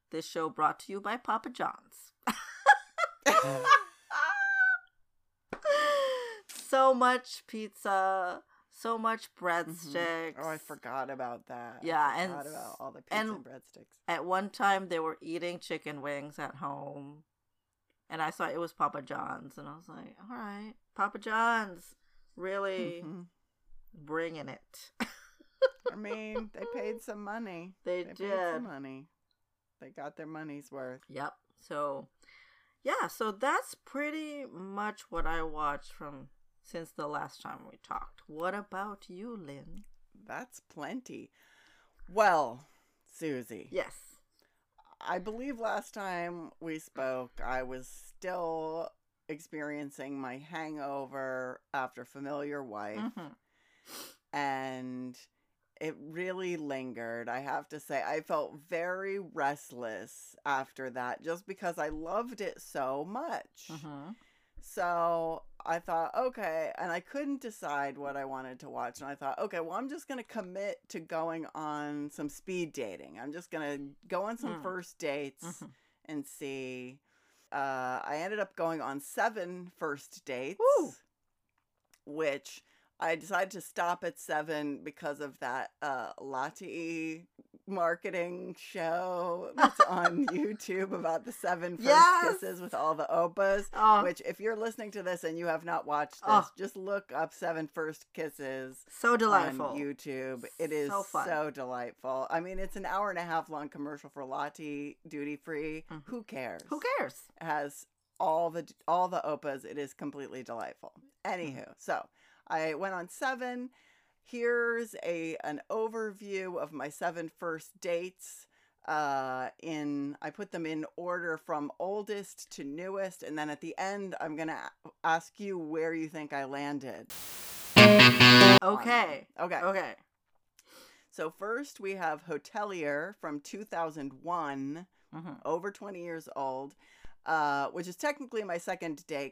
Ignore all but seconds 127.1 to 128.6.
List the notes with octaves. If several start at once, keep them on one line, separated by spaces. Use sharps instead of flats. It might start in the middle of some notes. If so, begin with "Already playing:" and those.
A#2 G#3
B2
B2
G3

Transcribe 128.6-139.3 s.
Okay. Okay. Okay. So first we have Hotelier from 2001, Mhm. over 20 years old, uh, which is technically my second date